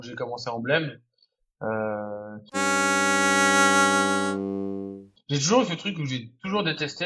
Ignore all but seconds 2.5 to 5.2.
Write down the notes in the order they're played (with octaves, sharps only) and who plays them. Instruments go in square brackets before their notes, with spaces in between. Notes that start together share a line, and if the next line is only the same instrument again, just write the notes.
[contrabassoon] G2 [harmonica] C#4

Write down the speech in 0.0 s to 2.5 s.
j'ai commencé Emblème. Euh,